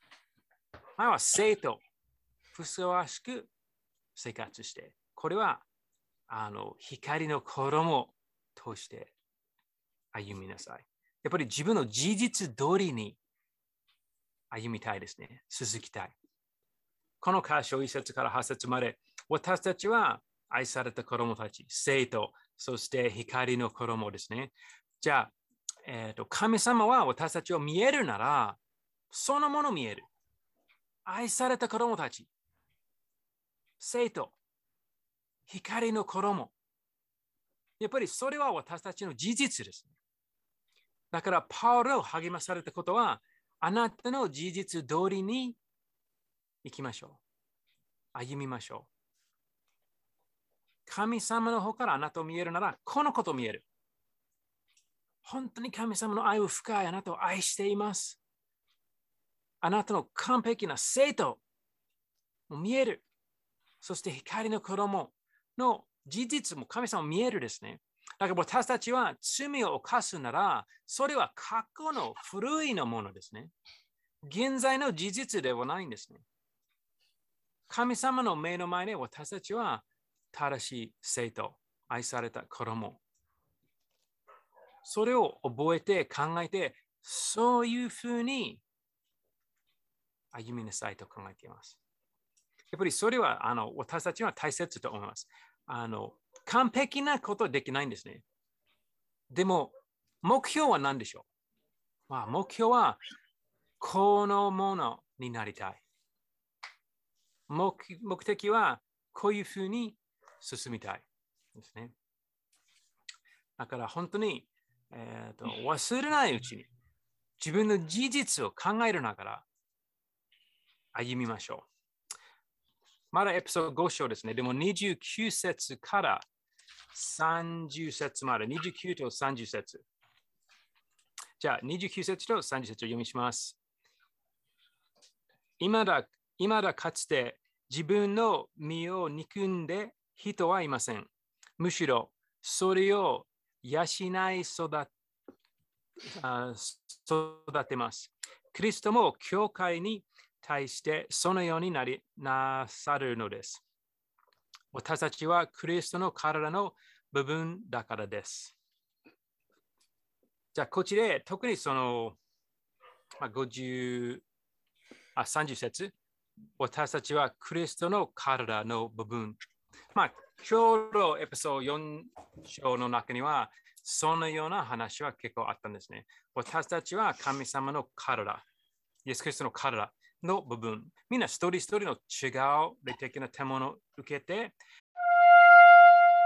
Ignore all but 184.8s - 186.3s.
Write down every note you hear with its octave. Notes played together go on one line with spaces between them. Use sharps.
F5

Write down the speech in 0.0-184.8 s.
前は生徒、ふさわしく生活して、これはあの光の子供として歩みなさい。やっぱり自分の事実通りに歩みたいですね。続きたい。この箇所1節から8節まで、私たちは愛された子供たち、生徒、そして光の子供ですね。じゃあ、えーと、神様は私たちを見えるなら、そのもの見える。愛された子供たち、生徒、光の子供。やっぱりそれは私たちの事実です、ね。だから、パウロを励まされたことは、あなたの事実通りに行きましょう。歩みましょう。神様の方からあなたを見えるなら、このこと見える。本当に神様の愛を深いあなたを愛しています。あなたの完璧な生徒も見える。そして光の子供の事実も神様見えるですね。だから私たちは罪を犯すなら、それは過去の古いのものですね。現在の事実ではないんですね。神様の目の前で私たちは正しい生徒、愛された子供。それを覚えて考えて、そういうふうに歩みなさいと考えています。やっぱりそれはあの私たちは大切と思います。あの完璧なことできないんですね。でも、目標は何でしょう、まあ、目標は、このものになりたい。目目的は、こういうふうに進みたいですね。だから本当に、えーと忘れないうちに自分の事実を考えるながら歩みましょう。まだエピソード5章ですね。でも29節から 30節まで、29と30節。じゃあ、29節と30節を読みします。今だ、今だかつて自分の身を憎んで人はいません。むしろ、それを養い育育てます。クリストも教会に対してそのようになりなさるのです。私たちはクリストの体の部分だからです。じゃあ、こちら特にその、ま、50 あ30節 私たちはクリストの体の部分。まあ、今日のエピソード4 章の中には、そのような話は結構あったんですね。私たちは神様の体、イエス・キリストの体。の部分。みんな一人一人の違う霊的な手物を受けて、